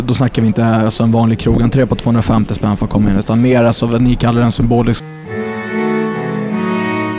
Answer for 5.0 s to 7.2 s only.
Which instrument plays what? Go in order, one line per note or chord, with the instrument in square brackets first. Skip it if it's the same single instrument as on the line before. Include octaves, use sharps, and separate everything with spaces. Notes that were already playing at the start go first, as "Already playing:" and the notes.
Already playing: [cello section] D#3
A2 G#3 F#4 A4
D#3 A3
C3 E3 G#3
A2 F#3 A3 D#4 F#4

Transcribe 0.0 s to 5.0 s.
då snackar vi inte alltså, en vanlig krogentré på 250 spänn för att komma in. Utan mer alltså vad ni kallar en symbolisk